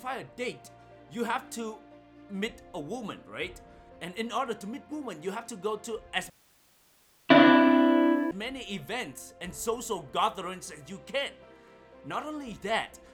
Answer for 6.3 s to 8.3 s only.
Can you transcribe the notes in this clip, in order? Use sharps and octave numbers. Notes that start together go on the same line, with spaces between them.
C4 D4 E4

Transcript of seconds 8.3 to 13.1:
many events and social gatherings as you can. Not only that,